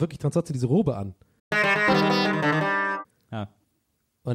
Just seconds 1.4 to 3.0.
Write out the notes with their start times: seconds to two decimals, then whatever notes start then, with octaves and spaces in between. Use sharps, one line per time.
1.52 G#3
1.64 G3
1.76 G#3
1.88 D#3 G3 C4
1.94 B3
2.02 G#3
2.10 B3
2.25 G#3
2.33 D#3
2.42 D3
2.52 D#3
2.61 G3